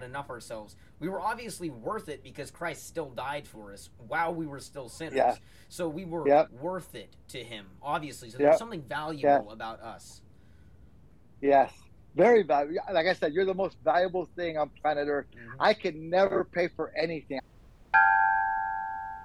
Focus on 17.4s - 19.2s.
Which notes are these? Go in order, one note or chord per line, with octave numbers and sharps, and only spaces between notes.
G5 A5 F6 G6 G#6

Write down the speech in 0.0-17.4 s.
enough ourselves. We were obviously worth it because Christ still died for us while we were still sinners. Yeah. So we were worth it to Him, obviously. So there's something valuable about us. Yes, very valuable. Like I said, you're the most valuable thing on planet Earth. Mm-hmm. I can never pay for anything.